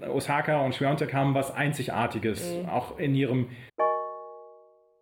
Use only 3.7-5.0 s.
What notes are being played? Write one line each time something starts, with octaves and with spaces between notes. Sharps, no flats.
F#4 A#4 D#5 G#5 C#6